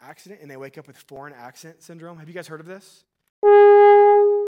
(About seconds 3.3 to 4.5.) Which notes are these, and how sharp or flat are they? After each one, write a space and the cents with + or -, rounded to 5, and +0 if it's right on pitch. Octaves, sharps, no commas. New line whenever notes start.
G#4 -25